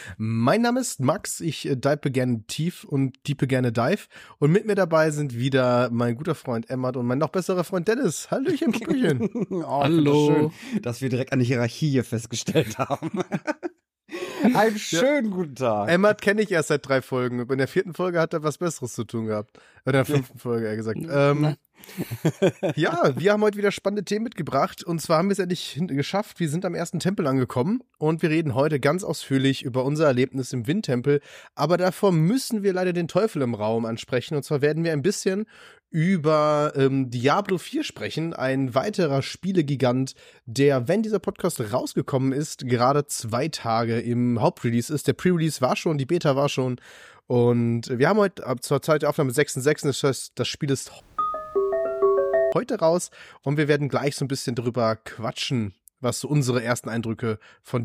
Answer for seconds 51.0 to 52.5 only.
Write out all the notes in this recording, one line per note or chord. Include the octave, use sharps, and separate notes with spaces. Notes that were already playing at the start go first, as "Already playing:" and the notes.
D#6
D#5
G4
E5
B4
G4
C#5
E5